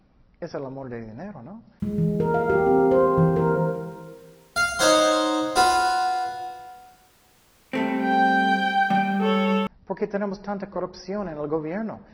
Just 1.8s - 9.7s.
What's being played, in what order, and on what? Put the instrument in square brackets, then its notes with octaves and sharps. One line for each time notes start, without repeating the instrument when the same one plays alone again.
[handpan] G#3
E3
A#4
F5
G4
C4
C5
E3
A#4
[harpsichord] F5
D#4 C5 C#5 F#5 C6
F4 F#4 B4
[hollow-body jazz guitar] G3 A3 C4
[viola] G5
[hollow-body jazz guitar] G3 G5
[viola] A4 C#5